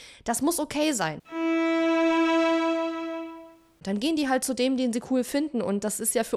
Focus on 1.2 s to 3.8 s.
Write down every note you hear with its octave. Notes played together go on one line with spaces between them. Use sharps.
E4 E5